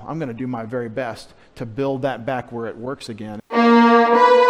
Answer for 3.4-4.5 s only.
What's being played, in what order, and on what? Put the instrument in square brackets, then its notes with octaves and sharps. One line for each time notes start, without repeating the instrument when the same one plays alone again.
[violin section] A#3
B4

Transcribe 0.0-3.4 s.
I'm going to do my very best to build that back where it works again